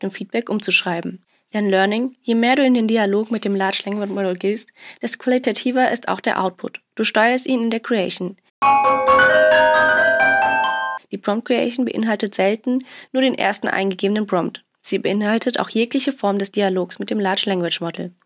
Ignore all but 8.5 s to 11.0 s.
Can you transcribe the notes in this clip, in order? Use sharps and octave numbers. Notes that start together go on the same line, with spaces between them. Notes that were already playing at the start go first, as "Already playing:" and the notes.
G#5 C#6
C5 C#6
C5 C#6
F#6
D#5 G6
A#5 G#6
D#6 G6
F#6
E5 G6
G5 G6
A5 G6
C6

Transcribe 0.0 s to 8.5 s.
dem Feedback umzuschreiben. Denn Learning, je mehr du in den Dialog mit dem Large Language Model gehst, desto qualitativer ist auch der Output. Du steuerst ihn in der Creation.